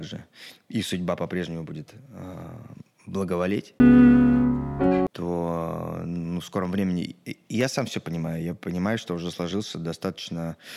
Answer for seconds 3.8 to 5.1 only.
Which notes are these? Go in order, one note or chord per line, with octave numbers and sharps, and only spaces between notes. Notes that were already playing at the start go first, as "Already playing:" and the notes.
Already playing: C#2 C#3 F#3 B3 C#4
F#3 C#4 F#4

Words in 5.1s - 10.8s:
то ну, в скором времени... Я сам все понимаю. Я понимаю, что уже сложился достаточно